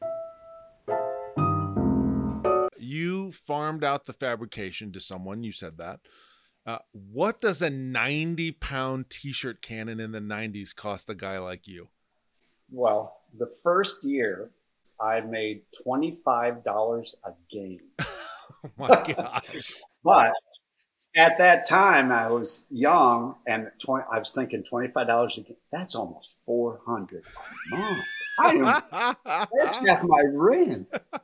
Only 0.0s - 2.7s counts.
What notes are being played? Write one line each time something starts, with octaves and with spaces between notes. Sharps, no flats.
E5
G#4 C5 E5 F5 A5
G2 D#3 D#6
F1 C#2 C3
F#4 A4 C#5 D5 D#6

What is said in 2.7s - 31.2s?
You farmed out the fabrication to someone. You said that. Uh, what does a 90 pound t-shirt cannon in the 90s cost a guy like you? Well, the first year I made $25 a game. Oh my gosh. But at that time, I was young, and 20, I was thinking twenty-five dollars a game. That's almost four hundred a month. I am, that's half my rent.